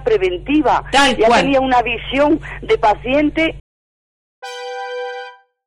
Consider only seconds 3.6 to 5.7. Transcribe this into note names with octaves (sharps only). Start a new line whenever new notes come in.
B4 G5 G6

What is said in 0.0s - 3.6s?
preventiva, Tal ya cual. tenía una visión de paciente